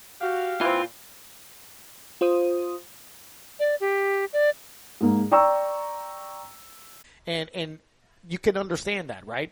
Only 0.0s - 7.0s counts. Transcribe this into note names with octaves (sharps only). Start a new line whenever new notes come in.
F#4 G4 F5
A#2 E3 C4 F4
F4 C5 D#6
D5
G4
D5
G#2 A#3
D5 G5 A#5 C#6 E6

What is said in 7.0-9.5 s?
and, and you can understand that, right?